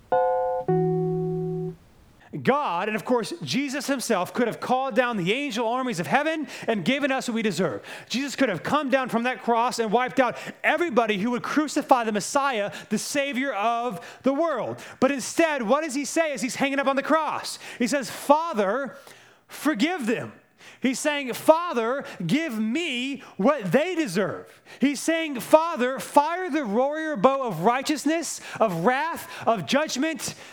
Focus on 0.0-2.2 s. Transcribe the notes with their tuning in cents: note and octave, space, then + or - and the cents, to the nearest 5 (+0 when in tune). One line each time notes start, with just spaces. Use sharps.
C5 -25 F#5 -30 A5 -25
E3 -5 F#4 +0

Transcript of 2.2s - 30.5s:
God, and of course, Jesus himself could have called down the angel armies of heaven and given us what we deserve. Jesus could have come down from that cross and wiped out everybody who would crucify the Messiah, the Savior of the world. But instead, what does he say as he's hanging up on the cross? He says, Father, forgive them. He's saying, Father, give me what they deserve. He's saying, Father, fire the warrior bow of righteousness, of wrath, of judgment